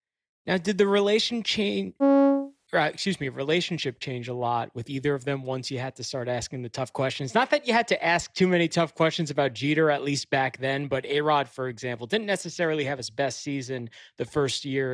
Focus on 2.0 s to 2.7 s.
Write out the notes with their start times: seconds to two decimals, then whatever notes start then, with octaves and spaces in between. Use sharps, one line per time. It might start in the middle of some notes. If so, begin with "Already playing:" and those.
Already playing: C#4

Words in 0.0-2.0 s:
Now, did the relation change?